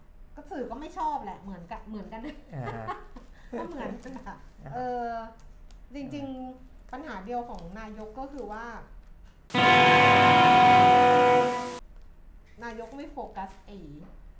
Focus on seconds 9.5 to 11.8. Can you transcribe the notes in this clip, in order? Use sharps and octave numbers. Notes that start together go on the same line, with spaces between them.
B3 F4